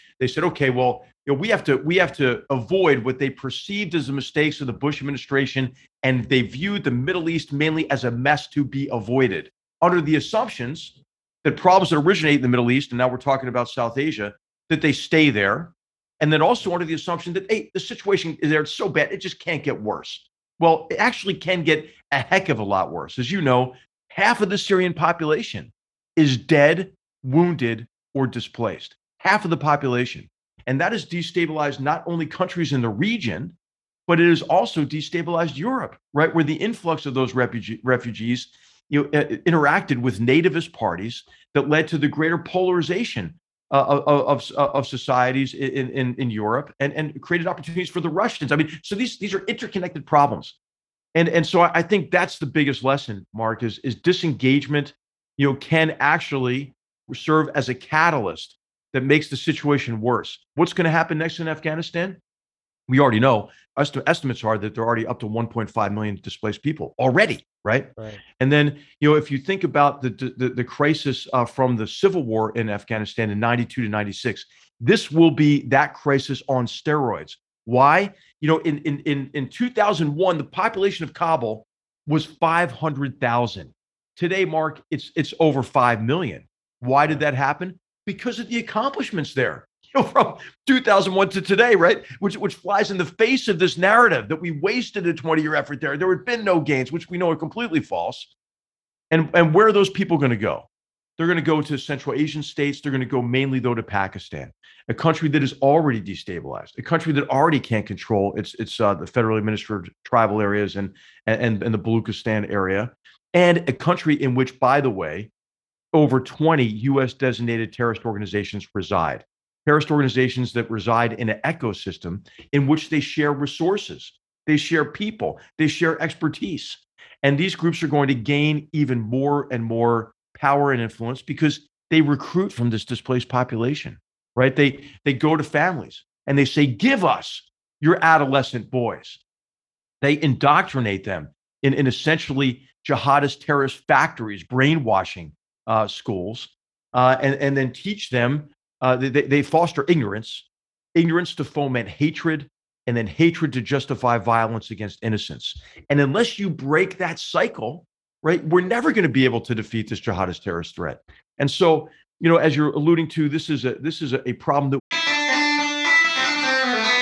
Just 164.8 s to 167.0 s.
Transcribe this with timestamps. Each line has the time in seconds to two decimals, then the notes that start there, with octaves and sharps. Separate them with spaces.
164.92 E4
165.07 D4
165.28 C4
165.33 D4
165.58 D4
165.84 E4
166.04 E4
166.16 C4
166.24 D4
166.36 D4
166.43 C4
166.63 B3
166.73 A3
166.84 B3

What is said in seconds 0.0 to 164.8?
They said, okay, well, you know, we have to we have to avoid what they perceived as the mistakes of the Bush administration, and they viewed the Middle East mainly as a mess to be avoided under the assumptions that problems that originate in the Middle East, and now we're talking about South Asia, that they stay there. And then also under the assumption that, hey, the situation is there, it's so bad, it just can't get worse. Well, it actually can get a heck of a lot worse. As you know, half of the Syrian population is dead, wounded, or displaced. Half of the population. And that has destabilized not only countries in the region, but it has also destabilized Europe, right? Where the influx of those refugee, refugees you know, uh, interacted with nativist parties that led to the greater polarization uh, of, of, of, societies in, in, in Europe and, and created opportunities for the Russians. I mean, so these, these are interconnected problems. And, and so I think that's the biggest lesson, Mark, is, is disengagement, you know, can actually serve as a catalyst that makes the situation worse. What's going to happen next in Afghanistan? We already know. estimates are that there are already up to 1.5 million displaced people already right? right? And then, you know, if you think about the the, the crisis uh, from the civil war in Afghanistan in 92 to 96, this will be that crisis on steroids. Why? You know, in in in, in 2001, the population of Kabul was 500,000. Today, Mark, it's it's over 5 million. Why did that happen? Because of the accomplishments there. know, from 2001 to today, right? Which which flies in the face of this narrative that we wasted a 20 year effort there. There had been no gains, which we know are completely false. And and where are those people going to go? They're going to go to Central Asian states. They're going to go mainly though to Pakistan, a country that is already destabilized, a country that already can't control its its uh, the federally administered tribal areas and and and the Baluchistan area, and a country in which, by the way, over 20 U.S. designated terrorist organizations reside terrorist organizations that reside in an ecosystem in which they share resources, they share people, they share expertise. And these groups are going to gain even more and more power and influence because they recruit from this displaced population, right? They they go to families and they say, "Give us your adolescent boys." They indoctrinate them in, in essentially jihadist terrorist factories, brainwashing uh, schools, uh, and, and then teach them uh, they, they foster ignorance, ignorance to foment hatred, and then hatred to justify violence against innocents. And unless you break that cycle, right, we're never going to be able to defeat this jihadist terrorist threat. And so, you know, as you're alluding to, this is a this is a, a problem that